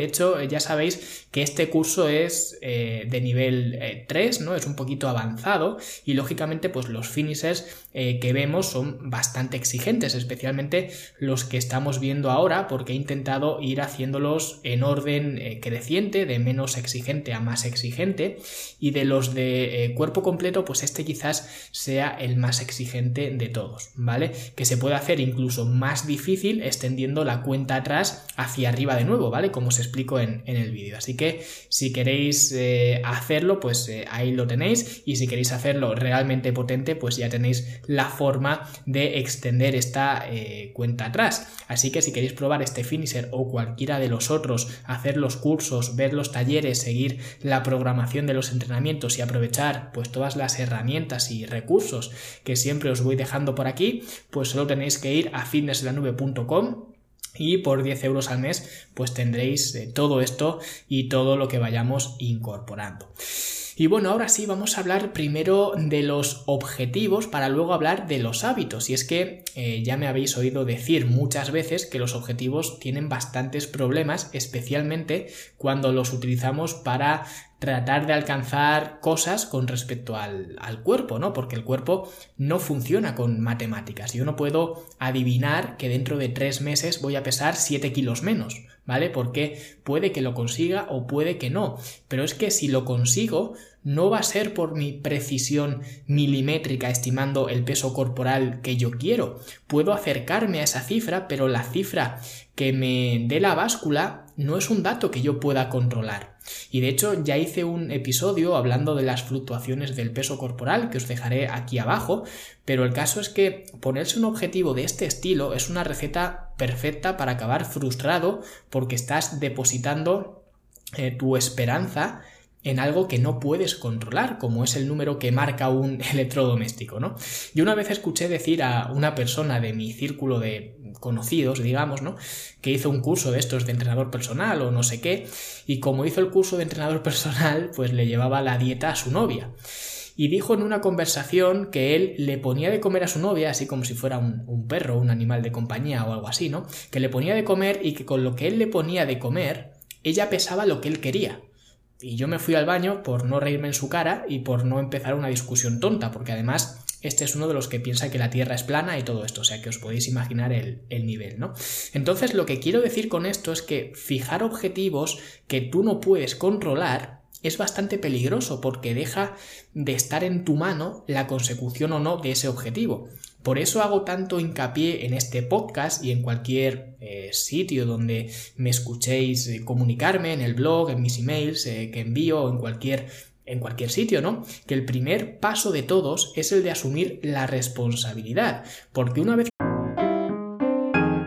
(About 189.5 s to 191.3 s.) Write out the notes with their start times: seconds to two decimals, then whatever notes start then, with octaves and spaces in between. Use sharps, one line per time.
189.60 A1 B2
189.97 G3 E4 F4
190.29 G#3
190.60 C4 D4
190.94 F2 D#3 G#4 F6 G#6 D#7